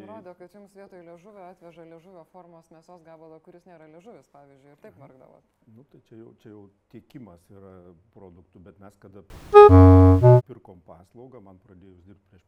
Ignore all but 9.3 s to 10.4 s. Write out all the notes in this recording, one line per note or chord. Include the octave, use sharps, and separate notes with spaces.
G#4
F#2
B2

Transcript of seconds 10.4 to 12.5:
pirkom paslaugą, man pradėjus dirbti prieš